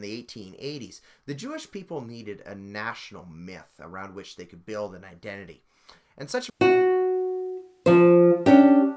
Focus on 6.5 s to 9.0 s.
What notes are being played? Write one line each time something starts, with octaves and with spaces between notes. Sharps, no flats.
F#4
F3 C5
C#4 D4 G4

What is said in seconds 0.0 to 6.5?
the 1880s, the Jewish people needed a national myth around which they could build an identity. And such